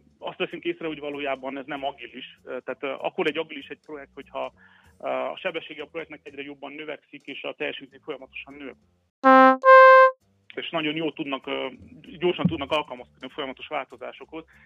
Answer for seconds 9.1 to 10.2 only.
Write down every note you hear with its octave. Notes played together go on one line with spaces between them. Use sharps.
C4
C5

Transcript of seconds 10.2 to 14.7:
és nagyon jól tudnak, gyorsan tudnak alkalmazkodni a folyamatos változásokhoz.